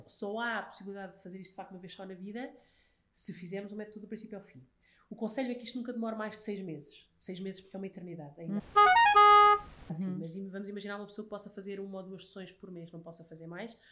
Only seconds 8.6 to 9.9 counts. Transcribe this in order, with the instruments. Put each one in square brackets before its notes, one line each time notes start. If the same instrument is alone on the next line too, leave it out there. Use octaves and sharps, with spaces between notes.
[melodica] G#4
F#5
A#5
G#5
G#4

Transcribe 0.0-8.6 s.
só há a possibilidade de fazer isto de facto uma vez só na vida se fizermos o método do princípio ao fim. O conselho é que isto nunca demore mais de seis meses. Seis meses é uma eternidade, ainda Uhum.